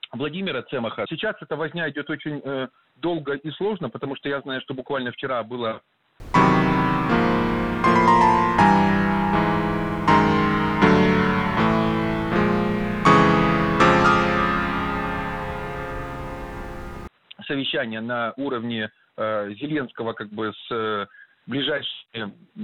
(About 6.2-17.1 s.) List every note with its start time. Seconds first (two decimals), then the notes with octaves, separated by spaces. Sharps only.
6.34 E2 C3 D#3 F#3 B5 C#6
7.09 G#2 F3 A#3
7.84 A2 F3 A#3 C6
7.96 B5
8.08 A#5 C6
8.21 A5 B5
8.58 G2 E3 G3 G#5 A#5
9.33 G#2 E3 G#3
10.08 F#2 D#3 G#3 A#5 C6
10.82 G2 D3 F#3 A3
11.57 A2 E3 A3
12.32 A#2 F3 G#3
13.05 F2 C#3 E3 G#3 C#6 D#6
13.80 F2 C#3 F3 G#3 D6 E6
14.04 D#6 F6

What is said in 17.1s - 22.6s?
совещание на уровне э, Зеленского как бы с э, ближайшими